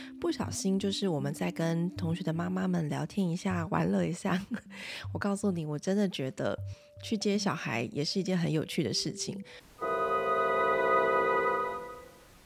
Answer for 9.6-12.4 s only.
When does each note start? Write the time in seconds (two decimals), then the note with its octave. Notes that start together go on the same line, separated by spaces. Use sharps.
9.81 C2 A2 E3 F3 B4 D#6